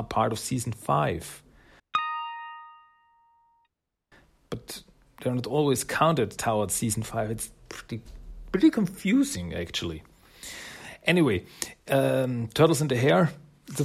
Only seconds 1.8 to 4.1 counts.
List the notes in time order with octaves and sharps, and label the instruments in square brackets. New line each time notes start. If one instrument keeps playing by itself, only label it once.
[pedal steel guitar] A#5 D#6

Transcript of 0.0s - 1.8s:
part of season five,